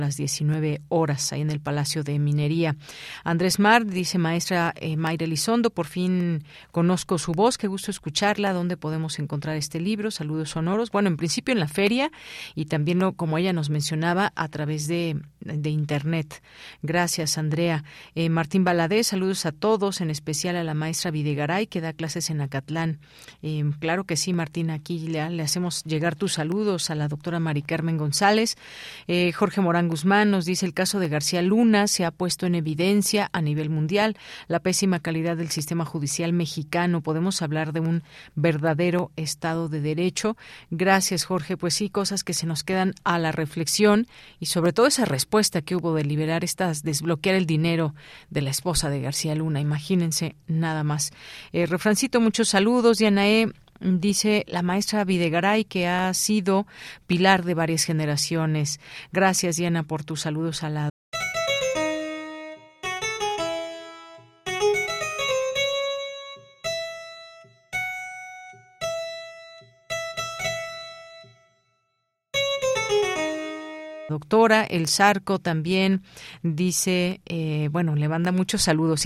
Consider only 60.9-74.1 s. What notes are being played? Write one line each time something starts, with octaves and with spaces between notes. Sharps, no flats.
E5
F#5
E5
C#5
C5
D#4
F#4
A4
G#4
E4
F#4
G#4
F#5
E5
D#5
C#5
C5
C#5
E5
F#5
E5
E5
E5
F#5
E5
C#5
C5
A4
G#4
F#4
D#4